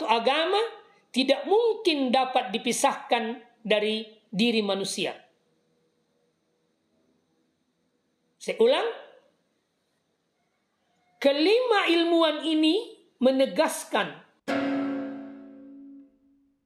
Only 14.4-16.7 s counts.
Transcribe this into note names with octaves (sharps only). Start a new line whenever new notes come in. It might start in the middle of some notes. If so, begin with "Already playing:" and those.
A3 C#4 F#4 C5 E5 F5